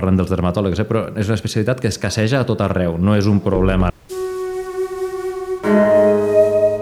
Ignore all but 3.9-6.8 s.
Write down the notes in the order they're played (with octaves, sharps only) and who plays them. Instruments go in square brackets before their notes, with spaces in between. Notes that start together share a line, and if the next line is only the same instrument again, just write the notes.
[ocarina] F#4
[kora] G#2 G#3 A3 [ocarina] D#5